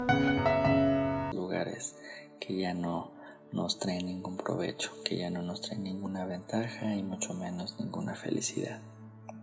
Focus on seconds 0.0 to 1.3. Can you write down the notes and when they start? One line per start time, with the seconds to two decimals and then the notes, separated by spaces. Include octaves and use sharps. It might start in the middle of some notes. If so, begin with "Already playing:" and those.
Already playing: B3
0.09 C#3 F#5
0.27 F#5
0.37 F#2
0.46 E5
0.65 C#3 E5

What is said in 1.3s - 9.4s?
lugares que ya no nos traen ningún provecho, que ya no nos traen ninguna ventaja y mucho menos ninguna felicidad.